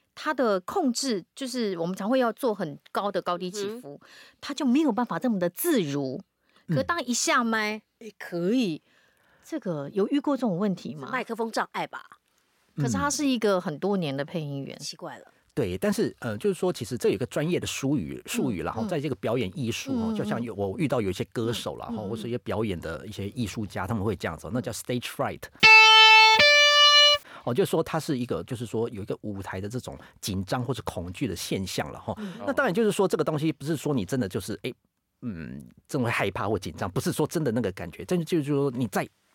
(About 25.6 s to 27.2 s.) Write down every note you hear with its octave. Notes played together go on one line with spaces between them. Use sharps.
A4
D5